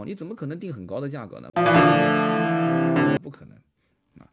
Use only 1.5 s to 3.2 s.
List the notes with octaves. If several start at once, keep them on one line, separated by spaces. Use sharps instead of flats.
A#2 F3
E3
D3 F3
A3
E3
C3
A2 D3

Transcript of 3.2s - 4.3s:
不可能啊！